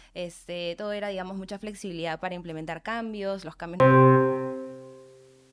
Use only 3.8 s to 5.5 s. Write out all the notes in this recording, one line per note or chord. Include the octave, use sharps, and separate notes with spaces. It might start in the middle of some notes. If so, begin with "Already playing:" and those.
Already playing: C3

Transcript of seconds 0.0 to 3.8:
este, todo era, digamos, mucha flexibilidad para implementar cambios, los cambios